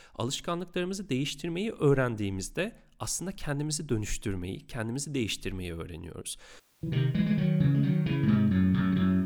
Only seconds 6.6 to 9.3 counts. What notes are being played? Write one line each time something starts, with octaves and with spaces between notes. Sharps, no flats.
E3
C3 D#3
E3 G#3
E3 G#3
D#3 F#3
C#3 E3
G#3
D#3 F#3
C#3 E3
A2
G#2 C3
F#2 A2
F#2 A2
C3
F#2 A2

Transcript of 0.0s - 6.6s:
Alışkanlıklarımızı değiştirmeyi öğrendiğimizde aslında kendimizi dönüştürmeyi, kendimizi değiştirmeyi öğreniyoruz.